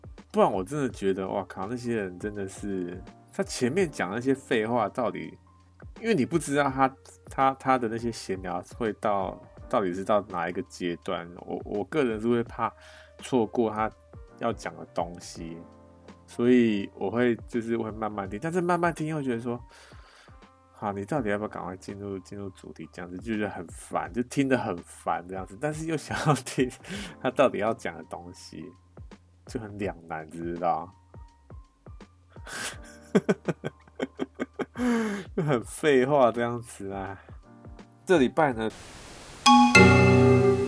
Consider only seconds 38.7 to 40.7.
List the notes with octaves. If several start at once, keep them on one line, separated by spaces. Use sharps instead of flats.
B3 G#5 C#6
F#2 B2 G4 F6 C7 E7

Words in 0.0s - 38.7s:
不然我真的觉得，哇靠！那些人真的是，他前面讲那些废话，到底，因为你不知道他他他的那些闲聊会到到底是到哪一个阶段。我我个人是会怕错过他要讲的东西，所以我会就是会慢慢听，但是慢慢听又觉得说，好，你到底要不要赶快进入进入主题？这样子就觉得很烦，就听得很烦这样子，但是又想要听他到底要讲的东西。就很两难，知道？就很废话这样子啊。这礼拜呢？